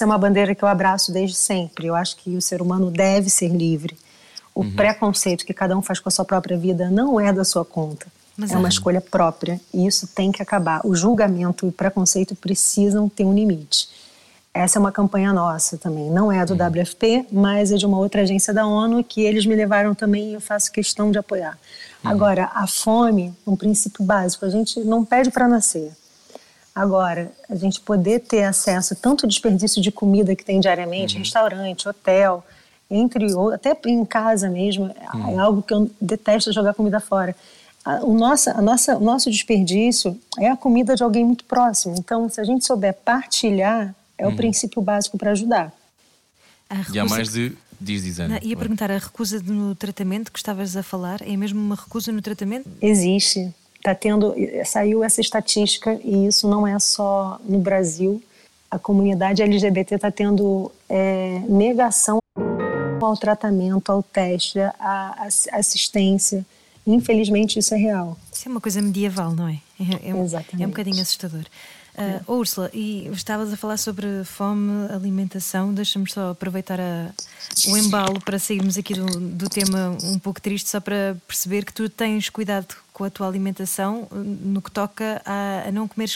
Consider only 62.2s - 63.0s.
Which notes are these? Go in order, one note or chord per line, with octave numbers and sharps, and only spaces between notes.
F1 B1 A#2 G#3 A#4
G2 B3 A4 C5 D#6 A#6
G2 C#3 A#4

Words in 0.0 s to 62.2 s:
é uma bandeira que eu abraço desde sempre. Eu acho que o ser humano deve ser livre. O uhum. preconceito que cada um faz com a sua própria vida não é da sua conta. Mas é, é uma escolha própria e isso tem que acabar. O julgamento e o preconceito precisam ter um limite. Essa é uma campanha nossa também. Não é do uhum. WFP, mas é de uma outra agência da ONU que eles me levaram também e eu faço questão de apoiar. Uhum. Agora, a fome, um princípio básico, a gente não pede para nascer. Agora, a gente poder ter acesso a tanto desperdício de comida que tem diariamente, uhum. restaurante, hotel, entre até em casa mesmo, é uhum. é algo que eu detesto jogar comida fora. O nosso, a nossa, o nosso desperdício é a comida de alguém muito próximo. Então, se a gente souber partilhar, é uhum. o princípio básico para ajudar. E há mais de. Diz, diz Ana. Ia perguntar, a recusa no tratamento que estavas a falar, é mesmo uma recusa no tratamento? Existe. Tá tendo, saiu essa estatística e isso não é só no Brasil, a comunidade LGBT está tendo é, negação